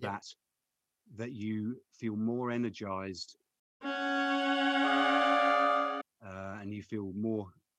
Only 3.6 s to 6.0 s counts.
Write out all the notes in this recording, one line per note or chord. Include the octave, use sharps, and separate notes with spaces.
C#4 F#5
G#4 D5 F5